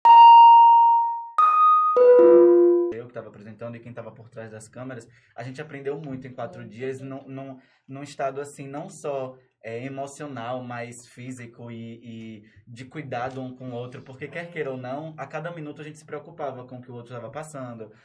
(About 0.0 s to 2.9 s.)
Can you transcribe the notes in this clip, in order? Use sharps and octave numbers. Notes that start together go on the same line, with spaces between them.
A#5
D#6
B4
F4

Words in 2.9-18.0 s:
eu que estava apresentando e quem estava por trás das câmeras, a gente aprendeu muito em quatro dias, num, num, num estado, assim, não só é, emocional, mas físico e, e de cuidado um com o outro, porque quer queira ou não, a cada minuto a gente se preocupava com o que o outro estava passando,